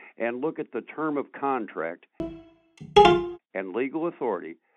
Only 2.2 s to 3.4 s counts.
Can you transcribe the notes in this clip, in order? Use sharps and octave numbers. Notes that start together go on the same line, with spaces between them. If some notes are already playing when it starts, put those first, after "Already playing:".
Already playing: E4
G#4
F4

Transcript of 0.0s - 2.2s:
and look at the term of contract